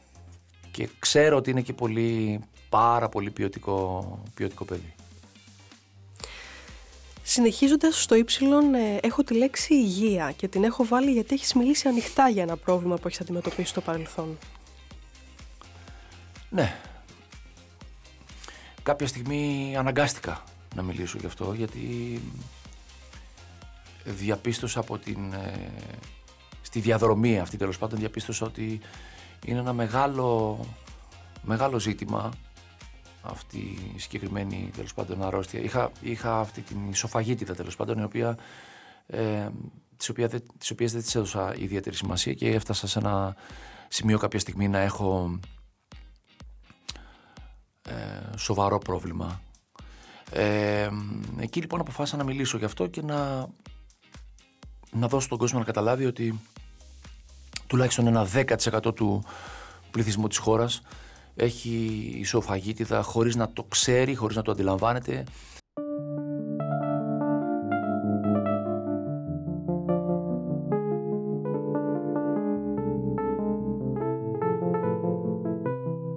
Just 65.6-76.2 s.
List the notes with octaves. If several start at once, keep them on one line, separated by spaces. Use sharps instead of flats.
D4 D5
D3
D4
A3
D3 E5
F5
D4 E5
A3
D4
F4 F5
G#2
F5
G#3 E5
G#2
G#2 E5
D5
G#2 E5
F4
D4
D3
E2
F3
F3
F3 D5
F3
B3
D3
G#3 G#4
F4
G#3
D3
B4
D4 A4
D4
F4
D4
G#3 G#4
C2
C2 A4
C2
C3 A4
G#3
C2
C3
G#4
E4 A4
A2
G#4
F3 A4
F3
A4
A2 B4
F3
A3
E4
C3 B4
E3